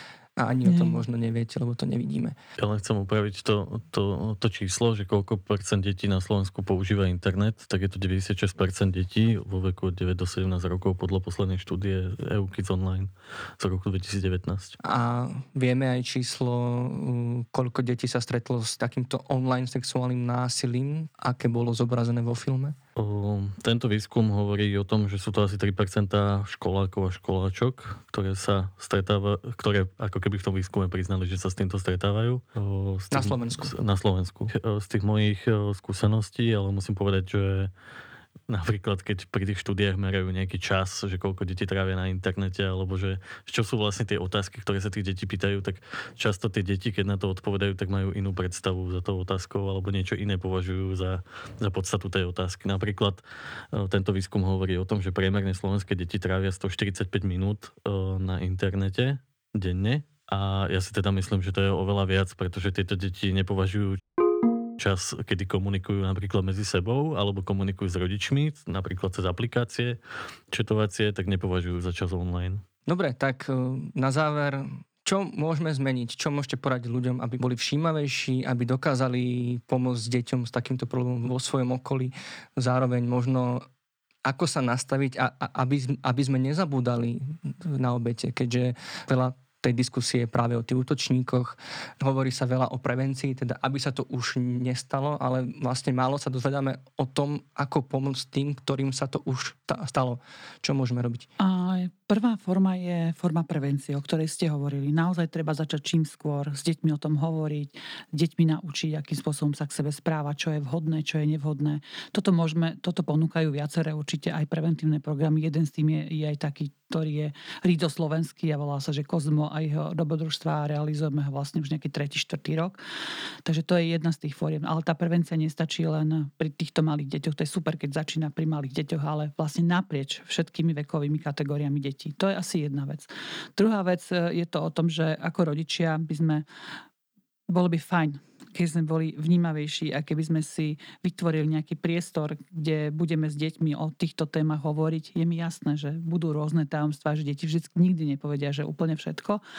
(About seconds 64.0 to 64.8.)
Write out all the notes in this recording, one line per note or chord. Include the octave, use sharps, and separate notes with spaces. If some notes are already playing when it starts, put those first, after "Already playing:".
F4 G#4
A#3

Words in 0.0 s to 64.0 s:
a ani o tom možno neviete, lebo to nevidíme. Ja len chcem upraviť to, to, to číslo, že koľko percent detí na Slovensku používa internet, tak je to 96% detí vo veku od 9 do 17 rokov podľa poslednej štúdie EU Kids Online z roku 2019. A vieme aj číslo, koľko detí sa stretlo s takýmto online sexuálnym násilím, aké bolo zobrazené vo filme? Tento výskum hovorí o tom, že sú to asi 3% školákov a školáčok, ktoré sa stretáva, ktoré ako keby v tom výskume priznali, že sa s týmto stretávajú. Z tých, na Slovensku. Na Slovensku. Z tých mojich skúseností, ale musím povedať, že napríklad keď pri tých štúdiách merajú nejaký čas, že koľko detí trávia na internete, alebo že čo sú vlastne tie otázky, ktoré sa tých detí pýtajú, tak často tie deti, keď na to odpovedajú, tak majú inú predstavu za tou otázkou, alebo niečo iné považujú za, za podstatu tej otázky. Napríklad e, tento výskum hovorí o tom, že priemerne slovenské deti trávia 145 minút e, na internete denne a ja si teda myslím, že to je oveľa viac, pretože tieto deti nepovažujú